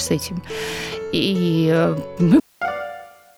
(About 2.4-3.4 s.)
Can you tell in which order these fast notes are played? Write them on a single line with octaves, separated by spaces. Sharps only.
F5 F#5 D5